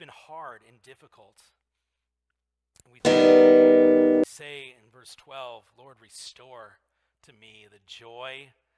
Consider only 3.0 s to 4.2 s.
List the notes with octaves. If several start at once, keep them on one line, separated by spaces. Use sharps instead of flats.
D#3 G3 B3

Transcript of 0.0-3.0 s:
been hard and difficult. We